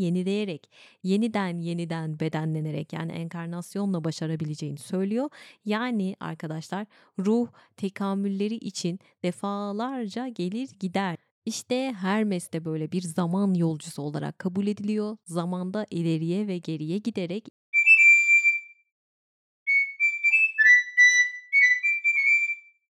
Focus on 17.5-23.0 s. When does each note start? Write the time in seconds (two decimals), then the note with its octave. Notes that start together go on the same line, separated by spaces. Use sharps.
17.74 D7
17.86 E7
17.97 D7
19.68 C#7
20.00 D7
20.24 D7
20.32 E7
20.59 A6
20.65 B6
20.98 B6
21.53 C#7
21.62 B6
21.83 D7
22.04 D7
22.17 C#7
22.26 D7